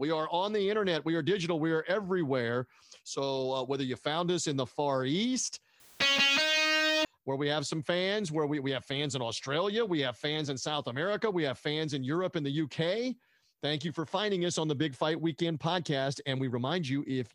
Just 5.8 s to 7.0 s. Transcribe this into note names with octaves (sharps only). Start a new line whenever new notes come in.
C#4
C#4
D#4